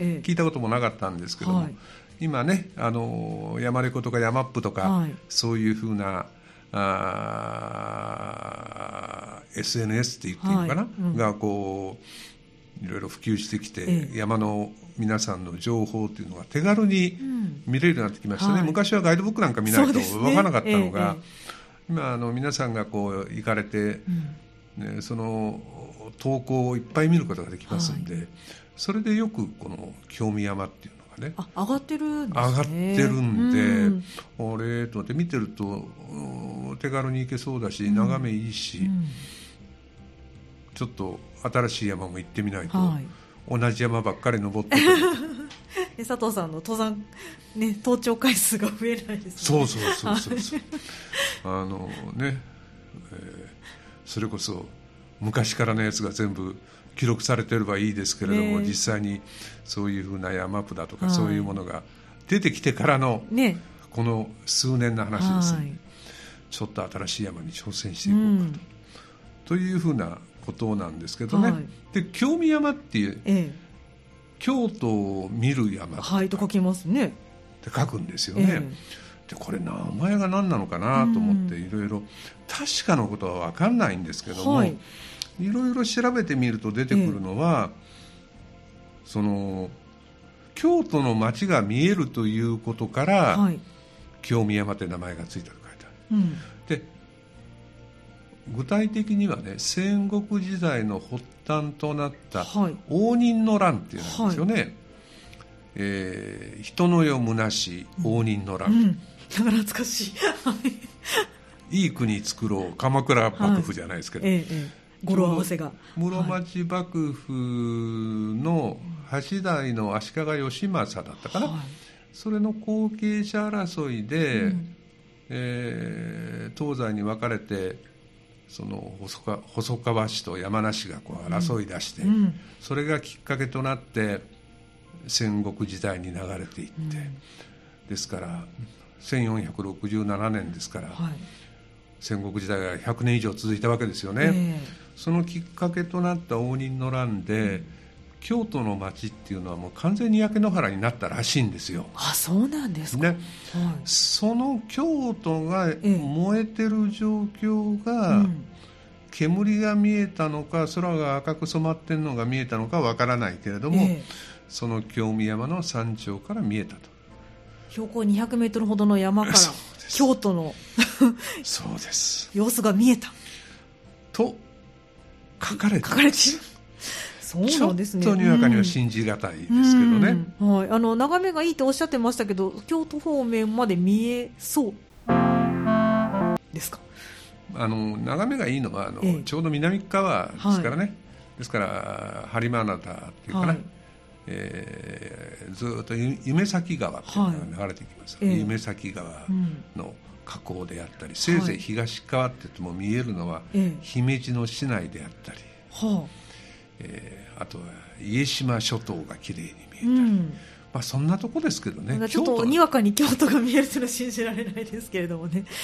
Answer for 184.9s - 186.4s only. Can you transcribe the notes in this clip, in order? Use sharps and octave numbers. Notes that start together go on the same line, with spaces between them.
F2 C3 F3 A#3 C4
A3
G3
F3 A3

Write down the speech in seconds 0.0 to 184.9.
え、聞いたこともなかったんですけども、はい、今ねあの山レコとか山ップとか、はい、そういうふうなあ SNS って言っていいのかな、はい。うん、がこういろいろ普及してきて、ええ、山の皆さんの情報っていうのが手軽に見れるようになってきましたね、うんはい、昔はガイドブックなんか見ないと分からなかったのが、ねえ、今あの皆さんがこう行かれて、うん、ね、その投稿をいっぱい見ることができますんで、はい、それでよくこの興味山っていうのがね上がってるんですね。上がってるんで、うん、あれと思って見てると手軽に行けそうだし、眺めいいし、ちょっと新しい山も行ってみないと、はい、同じ山ばっかり登って佐藤さんの登山、ね、登頂回数が増えないですね。そうそうそうそうそう。あのね、えー、それこそ昔からのやつが全部記録されてればいいですけれども、ね、実際にそういうふうな山プだとか、そういうものが出てきてからの、ね、この数年の話ですね、ちょっと新しい山に挑戦していこうかと、うん、というふうなことなんですけどね、はい、で京見山っていう、ええ、京都を見る山。はいと書きますね。って書くんですよね、えでこれ名前が何なのかなと思っていろいろ確かなことは分かんないんですけども、はい、いろいろ調べてみると出てくるのは、その京都の街が見えるということから、はい、京見山って名前がついたと書いてある、うん、で具体的にはね戦国時代の発端となった応仁の乱っていうんですよね、はい、えー、人の世むなし応仁の乱、うん、懐かしい。い。い国作ろう。鎌倉幕府じゃないですけど、はいええ、語呂合わせが。室町幕府の八代の足利義政だったかな、はい、それの後継者争いで、うん、えー、東西に分かれてその細細川氏と山梨がこう争い出して、うん、それがきっかけとなって戦国時代に流れていって、うん、ですから 1467年ですから、はい、戦国時代が100年以上続いたわけですよね、えー、そのきっかけとなった応仁の乱で、うん、京都の町っていうのはもう完全に焼け野原になったらしいんですよ。あそうなんですか、ね、はい、その京都が燃えてる状況が、えーうん。煙が見えたのか空が赤く染まってるのが見えたのかわからないけれども、えその京見山の山頂から見えたと。標高200メートルほどの山から 京都のそうです。様子が見えた。と書かれて書かれてそうなんですね。ちょっとにわかには信じがたいですけどね。うん、はい、あの眺めがいいとおっしゃってましたけど、京都方面まで見えそう